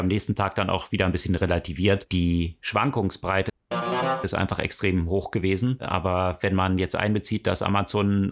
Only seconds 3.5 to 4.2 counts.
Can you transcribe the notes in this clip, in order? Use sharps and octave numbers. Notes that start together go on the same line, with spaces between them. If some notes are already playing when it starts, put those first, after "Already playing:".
A#2 F3
A#2 F#3
B2
E3
C3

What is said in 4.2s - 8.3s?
ist einfach extrem hoch gewesen. Aber wenn man jetzt einbezieht, dass Amazon